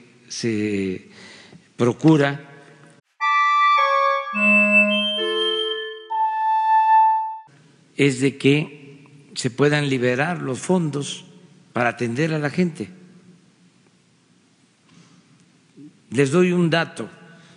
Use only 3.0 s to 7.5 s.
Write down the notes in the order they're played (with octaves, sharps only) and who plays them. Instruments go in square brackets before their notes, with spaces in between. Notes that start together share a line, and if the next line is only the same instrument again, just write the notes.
[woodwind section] A5 D6 [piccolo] B6
[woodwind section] C#5 G#5 C#6 [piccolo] D6
[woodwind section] G#3 [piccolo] E7
[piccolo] G7
[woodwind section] F4 A4
[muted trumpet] A5